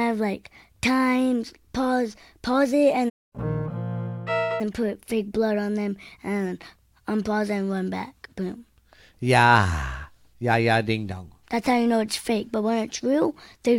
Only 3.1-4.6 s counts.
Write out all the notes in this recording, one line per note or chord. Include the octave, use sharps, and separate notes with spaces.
A#1 D#3
A#2 F3
A#4 E5